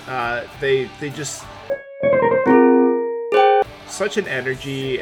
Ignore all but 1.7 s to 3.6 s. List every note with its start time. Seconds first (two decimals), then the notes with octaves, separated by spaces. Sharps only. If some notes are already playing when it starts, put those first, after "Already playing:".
Already playing: C#5
2.03 C#5
2.13 C5
2.22 A#4
2.31 C5
2.46 C4 F4 G#4 A#4
3.32 G#4 C5 G5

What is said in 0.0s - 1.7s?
Uh, they they just